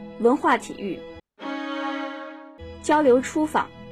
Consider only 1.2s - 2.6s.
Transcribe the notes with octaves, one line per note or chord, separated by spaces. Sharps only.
C#4 D#4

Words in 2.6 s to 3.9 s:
交流出访、